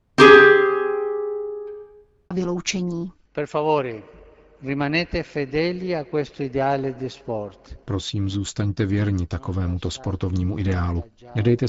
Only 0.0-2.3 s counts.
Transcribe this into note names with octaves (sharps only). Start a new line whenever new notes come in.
C4 G4 G#4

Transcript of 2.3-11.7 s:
vyloučení. Per favore, rimanete fedeli a questo ideale di sport. Prosím, zůstaňte věrni takovémuto sportovnímu ideálu. Nedejte